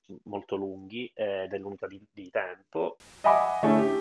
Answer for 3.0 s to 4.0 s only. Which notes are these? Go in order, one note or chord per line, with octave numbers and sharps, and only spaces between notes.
D#5 E5 F#5 G#5 B5 D6
D3 A3 C#4 E4 G#4
G4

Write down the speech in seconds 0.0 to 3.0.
molto lunghi eh, dell'unità di, di tempo,